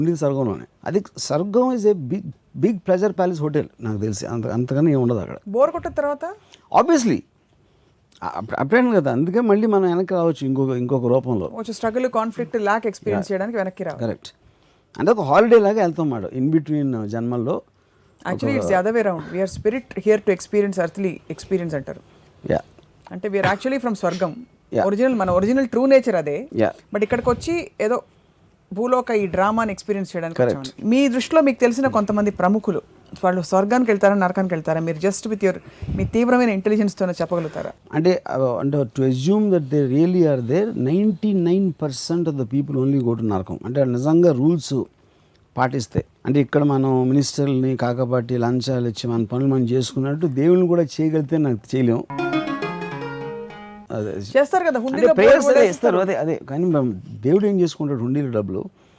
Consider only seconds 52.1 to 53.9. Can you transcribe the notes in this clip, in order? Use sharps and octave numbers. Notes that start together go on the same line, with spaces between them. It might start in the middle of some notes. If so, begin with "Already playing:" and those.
Already playing: C#3
F4
G#3 D#4
C#4
F3 G#4
G#4
C#3
A#4
G#3
G#3